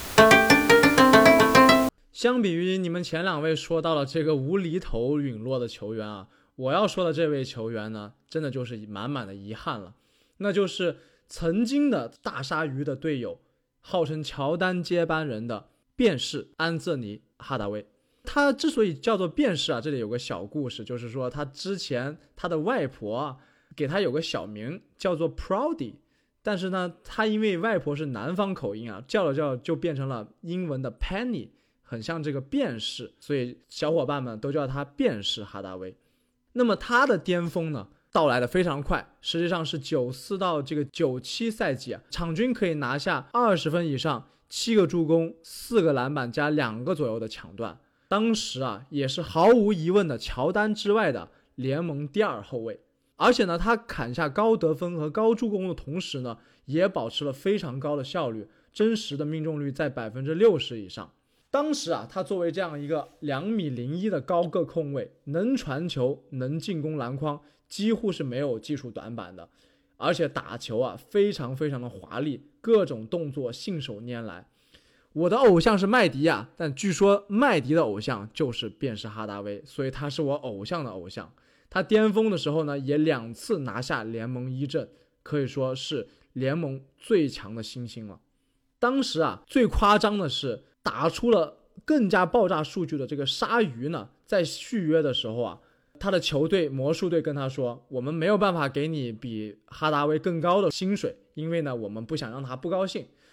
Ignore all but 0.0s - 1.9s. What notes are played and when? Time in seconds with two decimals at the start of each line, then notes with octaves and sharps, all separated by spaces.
0.18 A3
0.31 G4
0.50 D4
0.70 A#4
0.83 D4
0.98 C4
1.13 A3
1.25 E4
1.40 A3
1.55 C4
1.69 E5